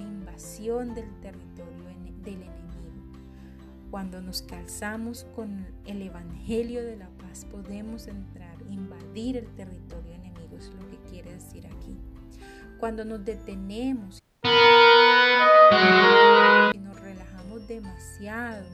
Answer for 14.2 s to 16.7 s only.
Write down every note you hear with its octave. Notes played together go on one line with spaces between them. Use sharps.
B3 A#4
B4
D#5
G#3 F#4
F#3
G#3
A#4
B4